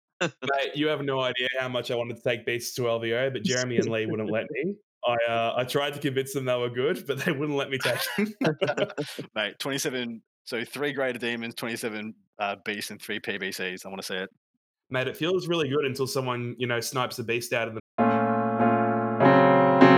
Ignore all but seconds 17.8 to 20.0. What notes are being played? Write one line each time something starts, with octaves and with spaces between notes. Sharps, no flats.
A#2 A3 C#4 F4
A#2 A3 C#4 F4
C#3 F#3 C4
C#3 F#3 C4